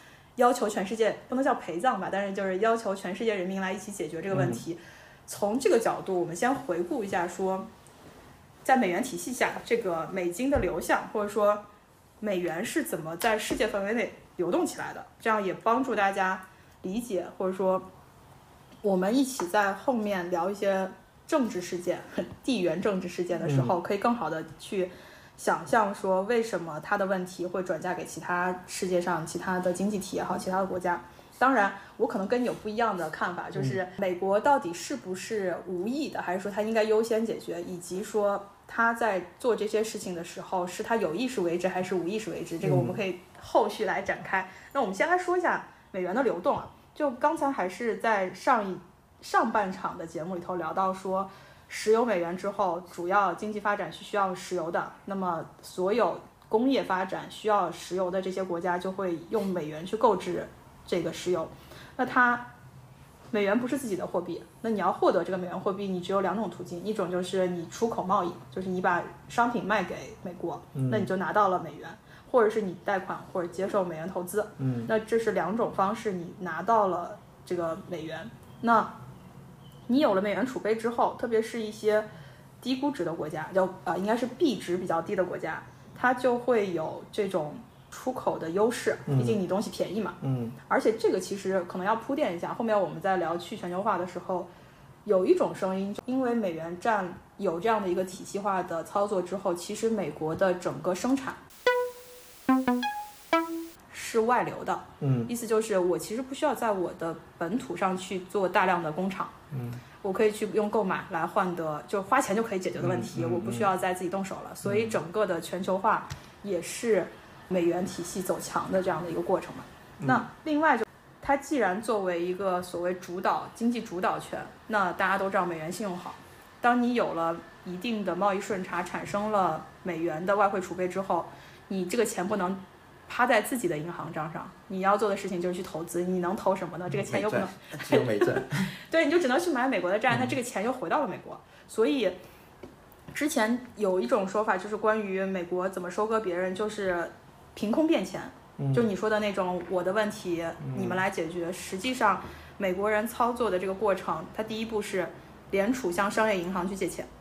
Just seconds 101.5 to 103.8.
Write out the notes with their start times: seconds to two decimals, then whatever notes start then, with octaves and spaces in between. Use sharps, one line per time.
101.67 B4
102.49 C4
102.68 B3
102.83 G#5
103.33 E4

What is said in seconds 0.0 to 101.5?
要求全世界不能叫陪葬吧，但是就是要求全世界人民来一起解决这个问题。从这个角度，我们先回顾一下说，在美元体系下，这个美金的流向，或者说美元是怎么在世界范围内流动起来的，这样也帮助大家理解，或者说我们一起在后面聊一些政治事件、地缘政治事件的时候，可以更好的去想象说为什么他的问题会转嫁给其他世界上其他的经济体也好，其他的国家。当然，我可能跟你有不一样的看法，就是美国到底是不是无意的，还是说它应该优先解决，以及说他在做这些事情的时候，是他有意识为之还是无意识为之？这个我们可以后续来展开。那我们先来说一下美元的流动啊，就刚才还是在上一上半场的节目里头聊到说，石油美元之后，主要经济发展是需要石油的，那么所有工业发展需要石油的这些国家就会用美元去购置这个石油。那它美元不是自己的货币，那你要获得这个美元货币，你只有两种途径，一种就是你出口贸易，就是你把商品卖给美国，那你就拿到了美元，或者是你贷款或者接受美元投资，嗯，那这是两种方式，你拿到了这个美元。那你有了美元储备之后，特别是一些低估值的国家，就呃应该是币值比较低的国家，它就会有这种出口的优势，毕竟你东西便宜嘛。嗯。而且这个其实可能要铺垫一下，后面我们在聊去全球化的时候，有一种声音，因为美元占有这样的一个体系化的操作之后，其实美国的整个生产